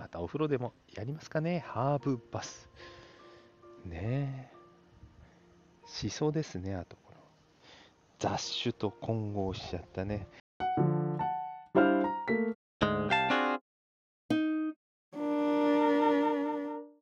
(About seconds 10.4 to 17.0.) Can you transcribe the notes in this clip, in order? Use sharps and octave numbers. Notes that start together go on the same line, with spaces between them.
F#5
D3 F3
F#5 A5
G3 D4 E4 C5 F5 F6
A#5
A3 A#3 B6
D2 G#2 G#3
C2 G4 F5 A5
C4 D4 F4 F#4 G#4
D#4
D4 A#4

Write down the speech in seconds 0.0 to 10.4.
またお風呂でもやりますかね、ハーブバス。ねえ。しそですね、あとこの。雑種と混合しちゃったね。